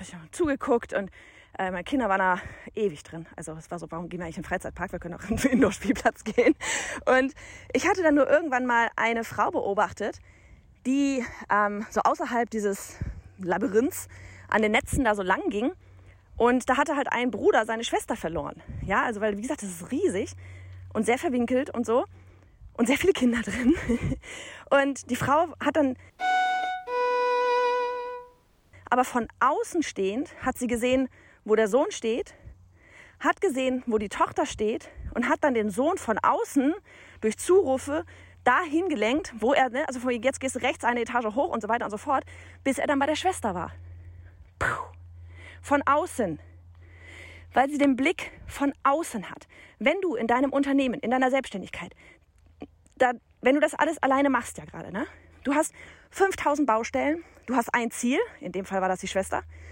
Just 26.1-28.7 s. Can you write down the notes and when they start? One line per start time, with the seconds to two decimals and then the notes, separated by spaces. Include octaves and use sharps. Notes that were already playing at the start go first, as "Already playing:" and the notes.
26.21 F#5
26.89 B4